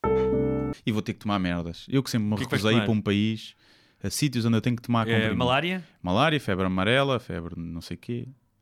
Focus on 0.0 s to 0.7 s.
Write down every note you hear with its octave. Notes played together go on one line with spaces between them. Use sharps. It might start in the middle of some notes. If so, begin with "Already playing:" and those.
C2 A4
C3 A3 D4